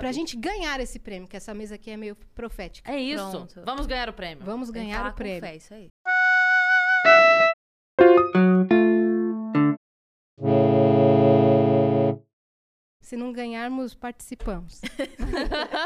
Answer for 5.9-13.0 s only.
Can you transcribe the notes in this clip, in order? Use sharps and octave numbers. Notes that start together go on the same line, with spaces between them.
F#5
E5
F4 F#4 C5
D#6
F#3
A3 F4
D3
A2 C#3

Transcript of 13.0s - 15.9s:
Se não ganharmos, participamos.